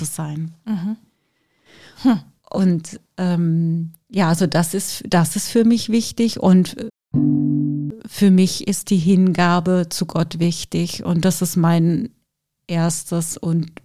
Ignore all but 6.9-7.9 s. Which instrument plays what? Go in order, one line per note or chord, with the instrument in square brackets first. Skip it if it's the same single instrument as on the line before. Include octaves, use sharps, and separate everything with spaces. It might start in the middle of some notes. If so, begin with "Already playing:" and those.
[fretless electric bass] D3 B3 D4